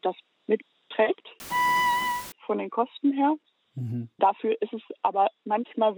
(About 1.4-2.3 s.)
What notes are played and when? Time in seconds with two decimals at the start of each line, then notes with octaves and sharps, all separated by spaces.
1.52 B5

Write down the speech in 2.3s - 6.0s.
von den Kosten her. Mhm. Dafür ist es aber manchmal